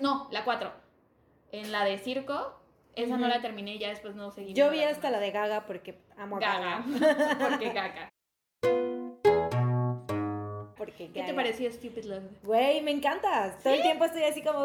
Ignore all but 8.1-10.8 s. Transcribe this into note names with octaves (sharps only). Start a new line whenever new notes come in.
B3 F4
E2 G#4
B2
G#2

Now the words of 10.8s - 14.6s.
Porque ¿Qué te Gaga. pareció Stupid Love? Güey, me encanta. Todo el tiempo estoy así como.